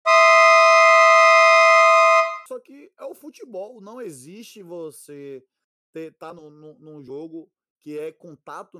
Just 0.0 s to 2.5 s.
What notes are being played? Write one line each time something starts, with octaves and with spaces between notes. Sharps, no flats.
E5 C6 D#6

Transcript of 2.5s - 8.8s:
só que é o futebol. Não existe você ter, tá no, no, num jogo que é contato